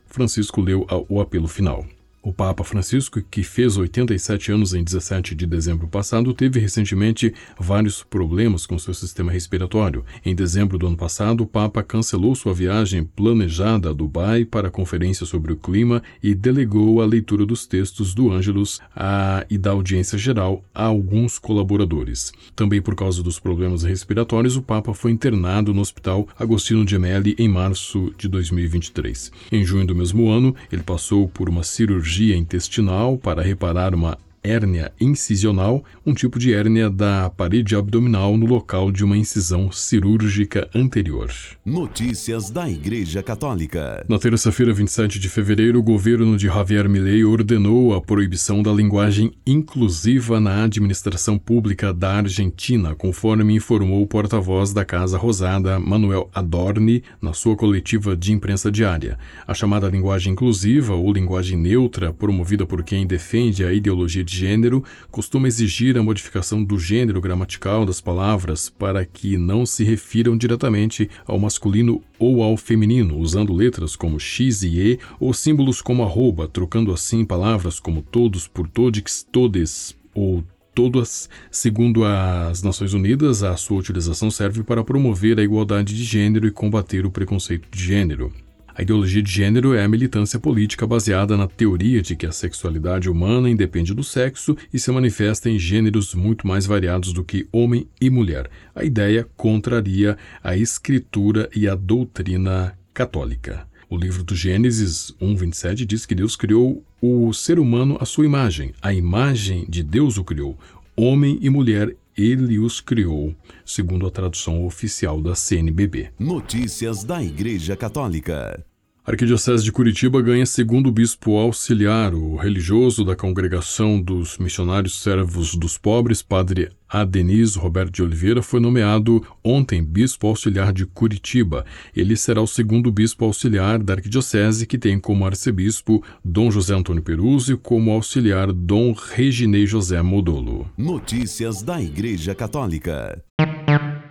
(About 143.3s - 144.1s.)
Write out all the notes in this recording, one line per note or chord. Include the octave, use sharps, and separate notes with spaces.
D#3
D3